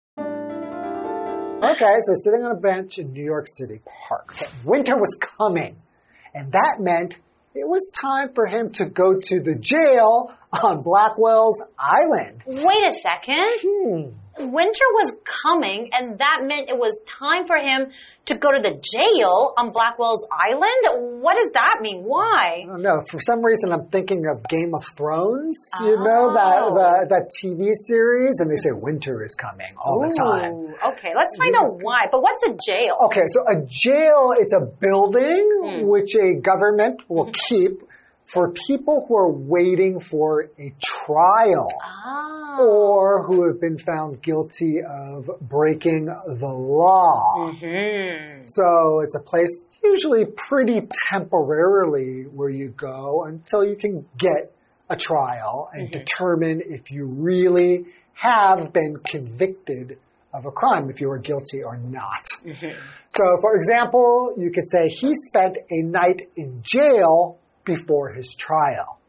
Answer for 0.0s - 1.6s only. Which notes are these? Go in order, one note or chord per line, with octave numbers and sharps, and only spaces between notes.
A2 G3 D4
E4
E4
F4
E4 G4
G4
F4 A4
E4 G4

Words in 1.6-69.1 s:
Okay, so sitting on a bench in New York City park. Okay, Winter was coming, and that meant it was time for him to go to the jail on Blackwell's Island. Wait a second. Hmm. Winter was coming, and that meant it was time for him to go to the jail on Blackwell's Island? What does that mean? Why? I don't know. For some reason, I'm thinking of Game of Thrones. You know that Oh. the, that TV series, and they say winter is coming all the time. Okay, let's find out why. But what's a jail? Okay, so a jail it's a building Hmm. which a government will Mm-hmm. keep for people who are waiting for a trial Ah. or who have been found guilty of breaking the law. Hmm. So it's a place usually pretty temporarily where you go until you can get a trial and determine if you really have been convicted of a crime, if you were guilty or not. So, for example, you could say he spent a night in jail before his trial.